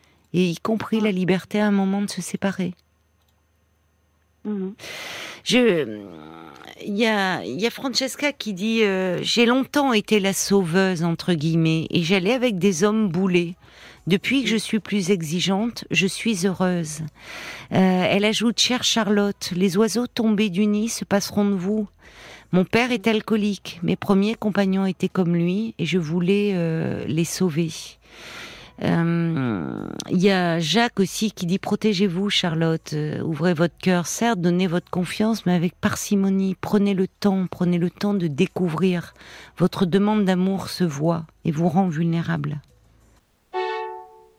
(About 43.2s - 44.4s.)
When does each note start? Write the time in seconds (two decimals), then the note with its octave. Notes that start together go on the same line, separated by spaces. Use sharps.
43.54 F#4 A4